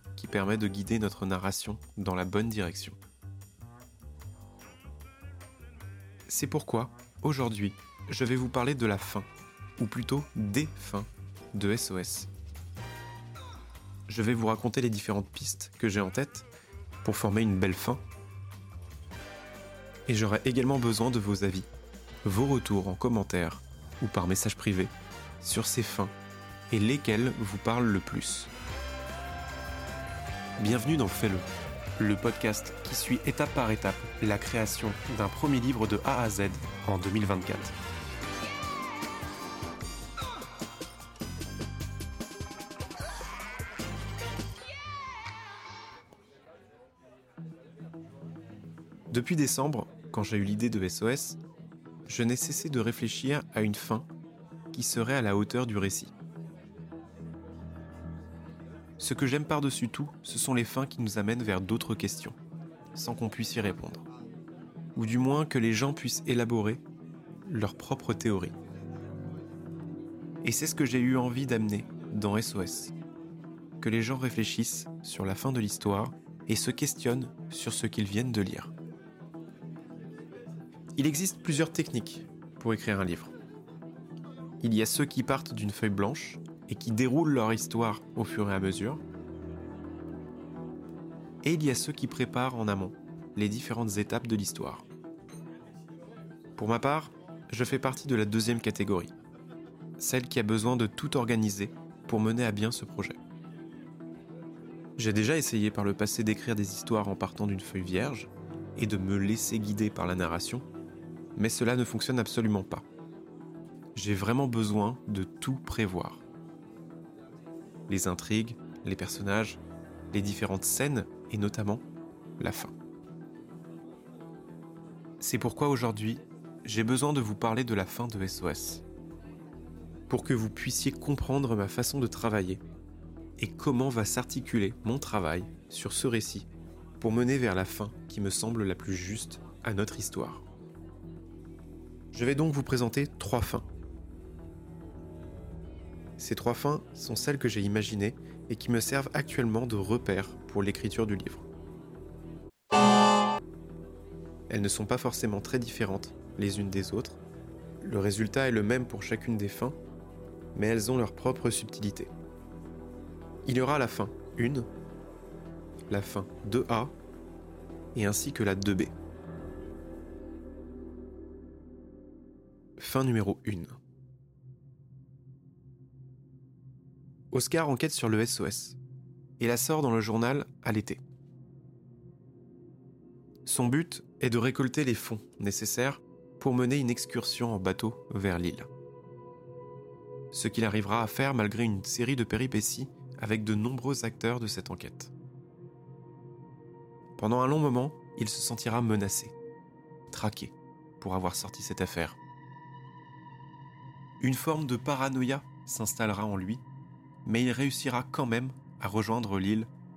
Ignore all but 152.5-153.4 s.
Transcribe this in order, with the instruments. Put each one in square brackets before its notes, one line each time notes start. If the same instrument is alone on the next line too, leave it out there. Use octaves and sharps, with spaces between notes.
[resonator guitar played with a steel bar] B2 G5 A5 [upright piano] G#3 F#5 [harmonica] G#4 C5 D5